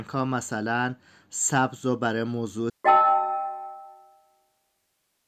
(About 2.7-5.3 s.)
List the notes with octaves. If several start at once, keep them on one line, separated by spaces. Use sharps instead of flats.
F#4 D#5 G5 A5 E6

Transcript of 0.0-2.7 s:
ها مثلا سبز رو برای موضوع